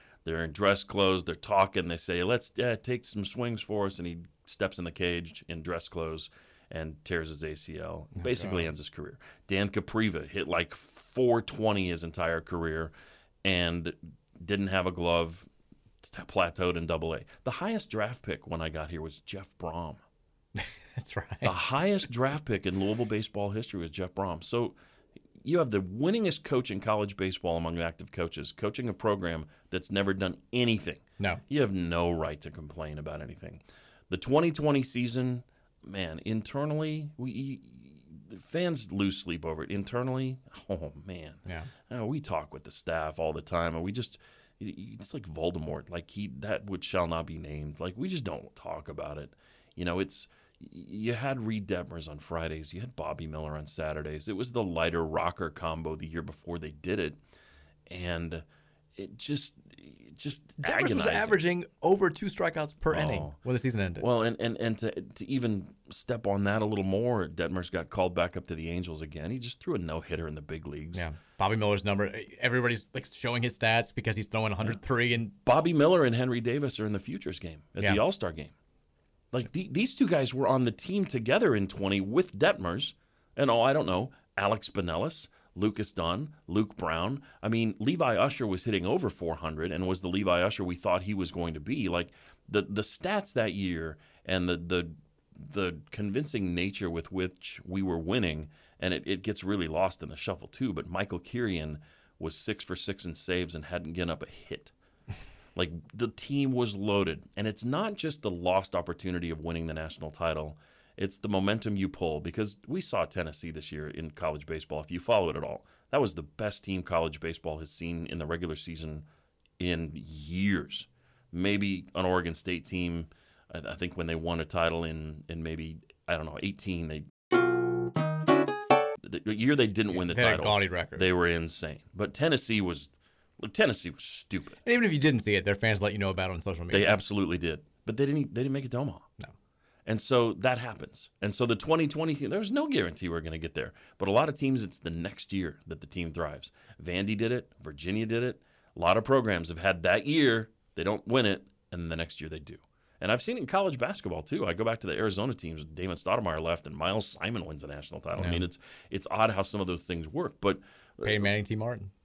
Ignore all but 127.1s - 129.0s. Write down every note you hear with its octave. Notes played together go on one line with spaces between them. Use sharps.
B1 F4 F#4
D#3 D#4
D3 C#4 D4 E4 F#4
G#4
A4 C#5 D5 F#5 G5 A5